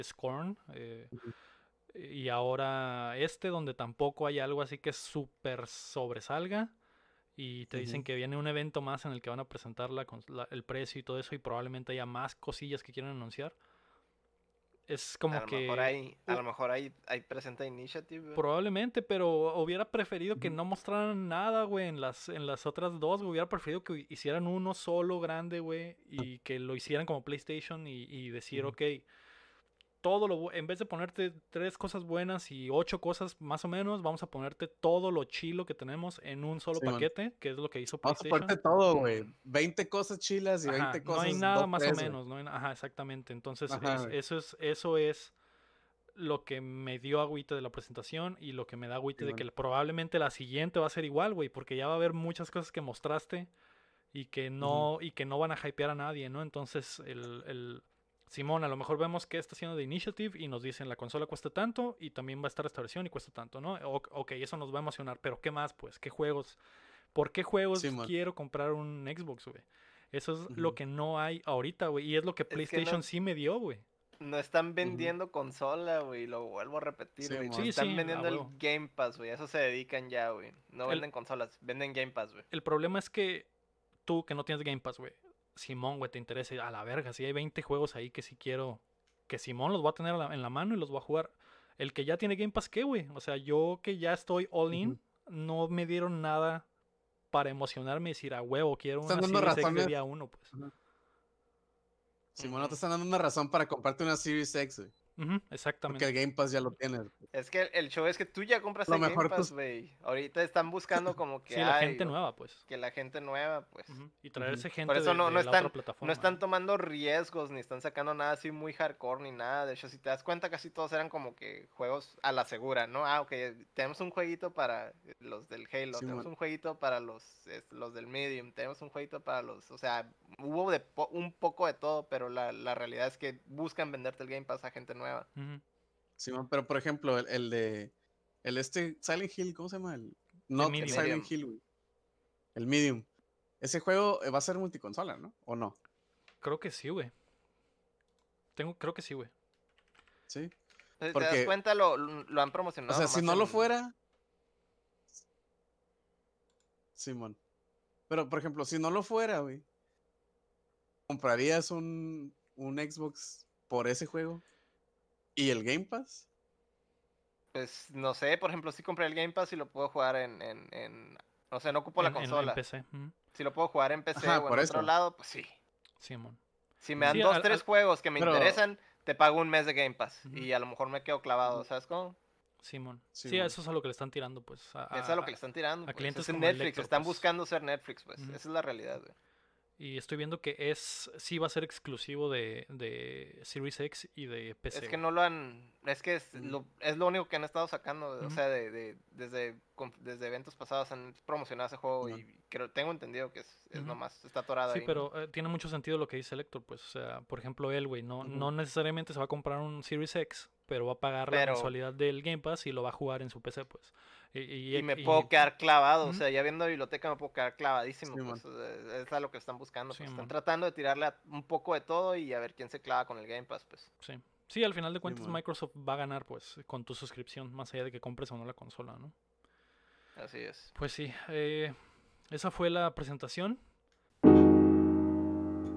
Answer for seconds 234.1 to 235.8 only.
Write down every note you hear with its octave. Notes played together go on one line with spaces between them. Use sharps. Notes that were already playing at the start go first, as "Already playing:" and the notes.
F2 D#3 G#3 D#4 F#4